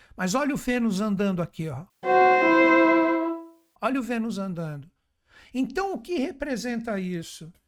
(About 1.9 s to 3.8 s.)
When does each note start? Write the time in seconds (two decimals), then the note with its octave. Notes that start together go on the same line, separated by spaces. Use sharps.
2.05 F#4 C5
2.44 E4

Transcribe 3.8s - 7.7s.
Olha o Vênus andando. Então, o que representa isso?